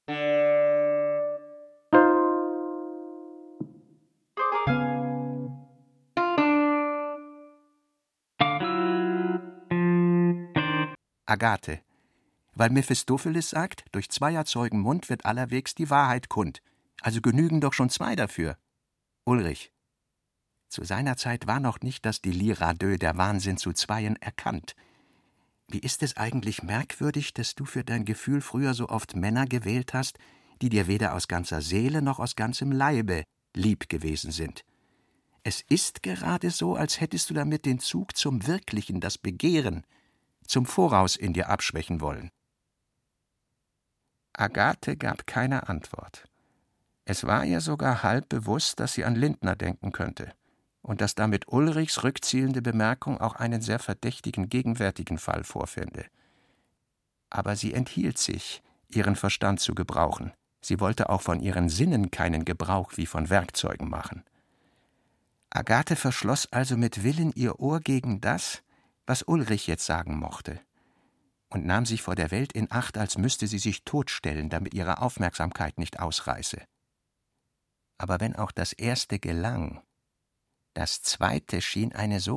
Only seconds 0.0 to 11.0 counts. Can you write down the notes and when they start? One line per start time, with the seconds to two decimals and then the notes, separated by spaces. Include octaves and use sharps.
0.08 D3
1.93 D#4 F4 C5
4.37 G#4 C5 D5
4.52 G#4 A#4 D5
4.67 C#3 B3 F5 G#5 F6
6.17 F4
6.38 D4
8.41 D3 F5 D6
8.60 F#3 E4 F4 E6
9.71 F3
10.56 D#3 D4 C5 D5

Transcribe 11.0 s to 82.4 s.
Agathe. Weil Mephistopheles sagt, durch zweier Zeugen Mund wird allerwegs die Wahrheit kund. Also genügen doch schon zwei dafür. Ulrich. Zu seiner Zeit war noch nicht das Delira deux, der Wahnsinn zu Zweien, erkannt. Wie ist es eigentlich merkwürdig, dass du für dein Gefühl früher so oft Männer gewählt hast, die dir weder aus ganzer Seele noch aus ganzem Leibe lieb gewesen sind. Es ist gerade so, als hättest du damit den Zug zum Wirklichen, das Begehren, zum Voraus in dir abschwächen wollen. Agathe gab keine Antwort. Es war ihr sogar halb bewusst, dass sie an Lindner denken könnte und dass damit Ulrichs rückzielende Bemerkung auch einen sehr verdächtigen gegenwärtigen Fall vorfände. Aber sie enthielt sich, ihren Verstand zu gebrauchen. Sie wollte auch von ihren Sinnen keinen Gebrauch wie von Werkzeugen machen. Agathe verschloss also mit Willen ihr Ohr gegen das, was Ulrich jetzt sagen mochte, und nahm sich vor der Welt in Acht, als müsste sie sich totstellen, damit ihre Aufmerksamkeit nicht ausreiße. Aber wenn auch das erste gelang, das zweite schien eine so